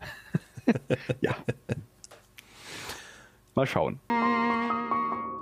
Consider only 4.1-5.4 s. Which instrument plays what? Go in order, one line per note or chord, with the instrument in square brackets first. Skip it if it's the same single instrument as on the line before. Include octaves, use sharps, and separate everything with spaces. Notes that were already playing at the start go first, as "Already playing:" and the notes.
Already playing: [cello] A#3 [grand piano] A#5 C6
[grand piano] C6
C#6
D#6
C#6
C#6